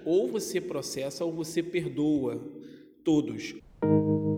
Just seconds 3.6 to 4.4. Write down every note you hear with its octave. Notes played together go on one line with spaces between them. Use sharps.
G#2 D#3 G#3 D#4 A#4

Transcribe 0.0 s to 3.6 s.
Ou você processa ou você perdoa todos.